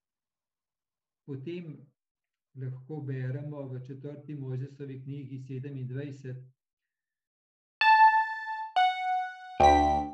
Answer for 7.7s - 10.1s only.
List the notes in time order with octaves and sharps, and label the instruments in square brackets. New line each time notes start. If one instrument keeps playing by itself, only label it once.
[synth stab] A5
F#5
[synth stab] D2 B6 [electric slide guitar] G5